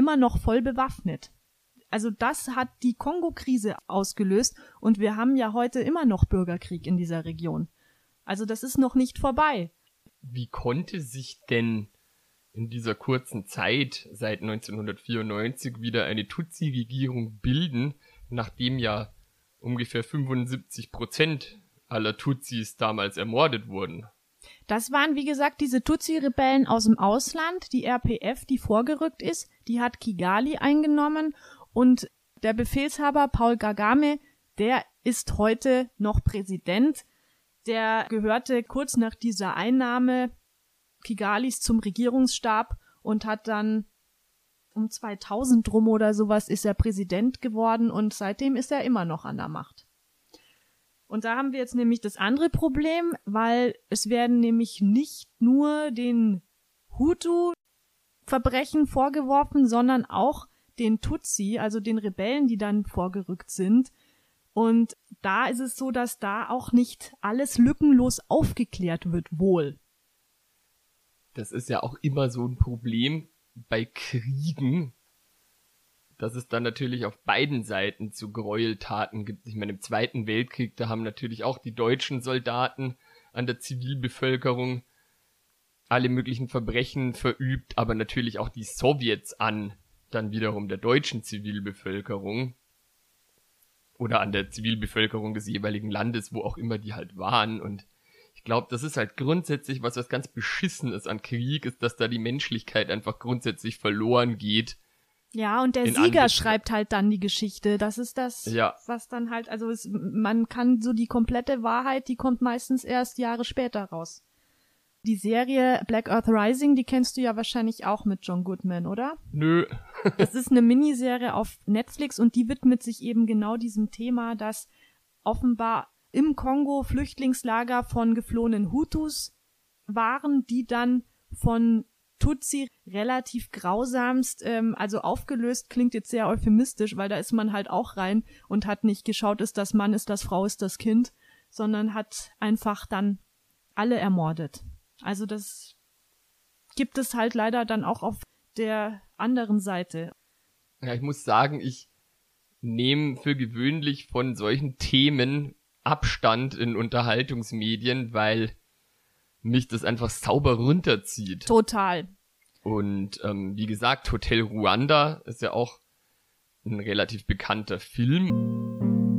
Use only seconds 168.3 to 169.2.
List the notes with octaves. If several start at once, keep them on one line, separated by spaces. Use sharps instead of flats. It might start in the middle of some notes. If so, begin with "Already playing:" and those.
Already playing: A#2 G3 A#3 C5
A#2 G3 A#3